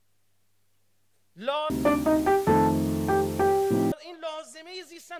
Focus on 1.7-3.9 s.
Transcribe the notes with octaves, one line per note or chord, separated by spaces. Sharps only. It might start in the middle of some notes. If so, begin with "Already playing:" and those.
Already playing: D2 C3 G3 C4 D#4
D4 D5
D#4 D#5
G4 G5
F2 D#3 A3 A4 A5
G4 G5
G4 G5
A2 F3 C4 D#4